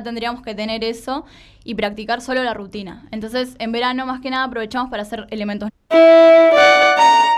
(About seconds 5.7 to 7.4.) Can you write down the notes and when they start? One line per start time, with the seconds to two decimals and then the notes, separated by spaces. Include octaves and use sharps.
5.92 E4
6.55 D5 F#5
6.98 A#5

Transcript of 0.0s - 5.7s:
tendríamos que tener eso y practicar solo la rutina. Entonces, en verano, más que nada, aprovechamos para hacer elementos